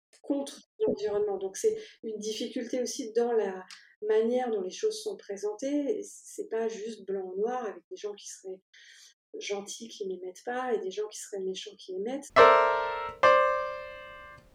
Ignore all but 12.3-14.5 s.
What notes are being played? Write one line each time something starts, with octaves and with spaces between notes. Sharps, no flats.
A4 A#4 C5 D5 E5
C5 D5